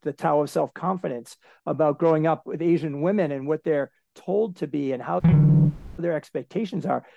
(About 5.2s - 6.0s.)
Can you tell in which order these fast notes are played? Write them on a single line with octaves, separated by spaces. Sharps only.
E3 F#3 D3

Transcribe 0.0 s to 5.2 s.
the Tao of self confidence, about growing up with Asian women and what they're told to be and how